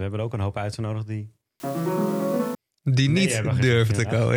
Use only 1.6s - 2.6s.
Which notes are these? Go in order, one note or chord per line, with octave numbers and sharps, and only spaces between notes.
C#3
E3
F#3
G#3
C#4
C#4
B3
A3